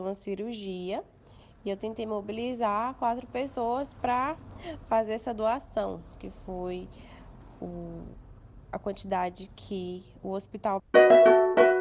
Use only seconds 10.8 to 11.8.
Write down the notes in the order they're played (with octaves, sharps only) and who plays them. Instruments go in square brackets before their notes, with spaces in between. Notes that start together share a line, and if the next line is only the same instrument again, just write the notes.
[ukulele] F#4 B4 D#5
E5
F#4 A4
F#4 B4 E5